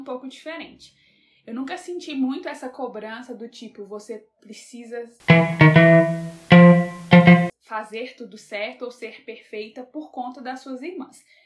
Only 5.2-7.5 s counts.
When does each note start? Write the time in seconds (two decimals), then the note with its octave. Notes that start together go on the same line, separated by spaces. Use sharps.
5.30 E3
5.61 D#3
5.76 E3
6.52 F3
7.13 F3
7.27 F3